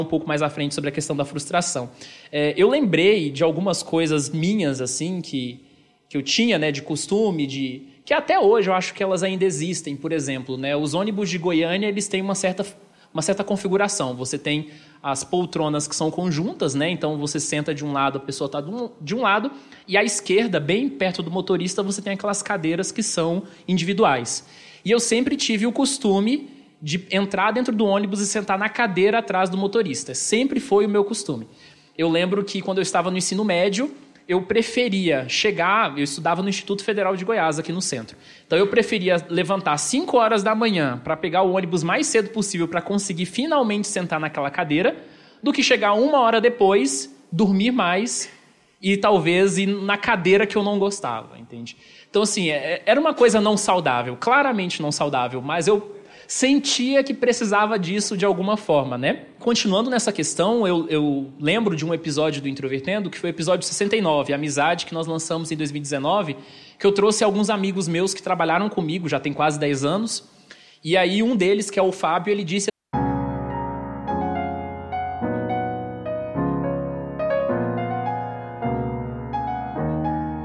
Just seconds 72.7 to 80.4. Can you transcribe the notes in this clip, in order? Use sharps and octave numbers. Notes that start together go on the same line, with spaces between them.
C#2 B2 F#3 C#4 G#5
A#5
F2 F3 G#3 C#4 G#5
F#5
F5
F#5
A#2 F#3 B3 D#4
F#5
D#5
C#2 C#3 F3 B3 F4
C#5
D#5
C#5
D#5
A#2 F3 B3 F4
F5
F#5
G#5
C#2 B2 A#3 F5
G#5
F#5
D#2 D#3 A#3 D#4
G#5